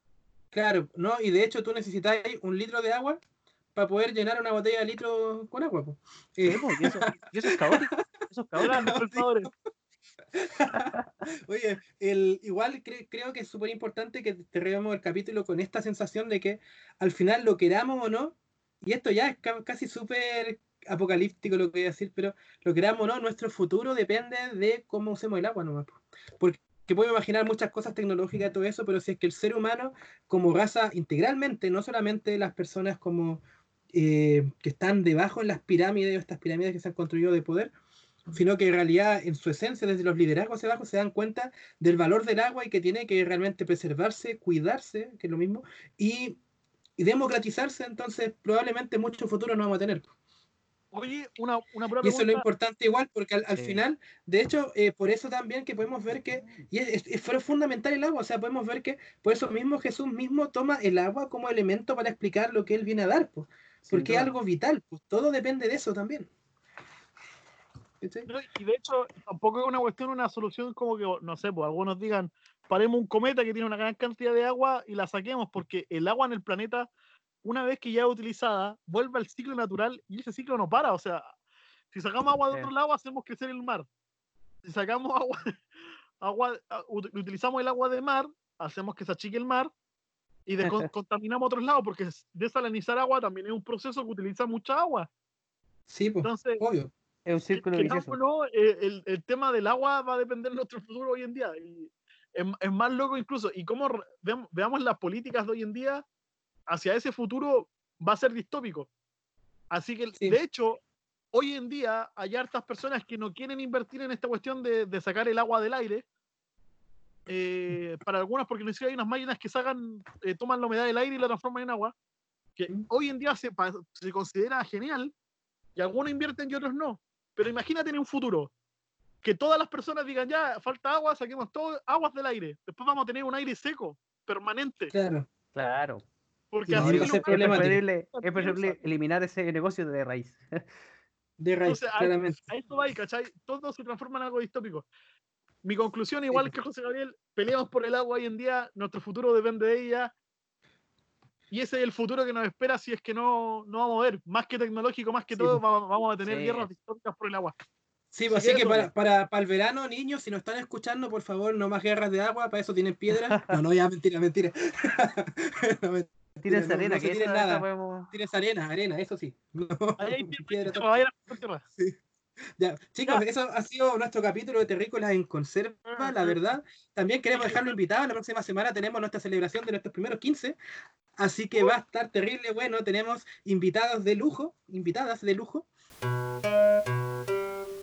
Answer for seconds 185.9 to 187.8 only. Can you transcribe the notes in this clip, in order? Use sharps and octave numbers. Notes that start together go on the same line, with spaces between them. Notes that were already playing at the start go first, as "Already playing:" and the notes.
B2
G#3
B2
G3